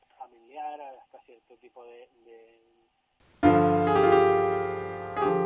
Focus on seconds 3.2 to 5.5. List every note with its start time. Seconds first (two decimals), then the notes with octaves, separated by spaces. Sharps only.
3.43 G2 D3 F3 F4
3.87 G#4
3.95 G4
4.03 F4
4.12 G4
5.17 G#4
5.22 D3 F3 G4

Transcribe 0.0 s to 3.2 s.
familiar hasta cierto tipo de, de